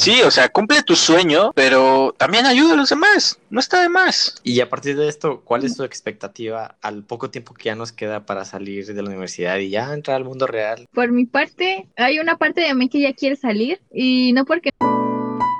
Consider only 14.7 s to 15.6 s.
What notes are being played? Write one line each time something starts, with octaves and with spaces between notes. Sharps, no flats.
B2 A3 D4 B5
B5